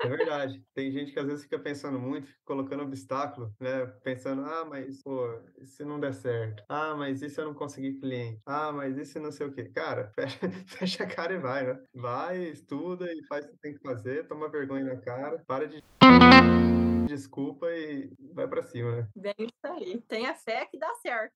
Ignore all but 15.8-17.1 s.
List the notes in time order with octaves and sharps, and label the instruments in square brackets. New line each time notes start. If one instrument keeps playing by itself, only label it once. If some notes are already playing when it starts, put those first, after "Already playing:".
[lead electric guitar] C4
[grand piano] F2 [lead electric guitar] B3
[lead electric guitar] B3
[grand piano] A#3 [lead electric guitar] C4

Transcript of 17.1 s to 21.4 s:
desculpa e vai para cima, né? Bem isso aí. Tenha fé que dá certo.